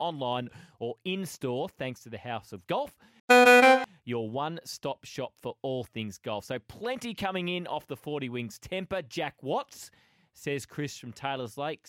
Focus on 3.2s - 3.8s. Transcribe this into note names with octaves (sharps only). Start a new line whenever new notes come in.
B3
B3
C4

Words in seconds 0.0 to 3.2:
online or in store, thanks to the House of Golf